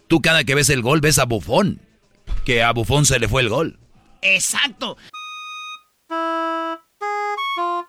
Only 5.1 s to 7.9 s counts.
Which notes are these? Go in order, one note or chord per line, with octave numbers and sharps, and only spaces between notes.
D#6
E4
G#4
C#6
F4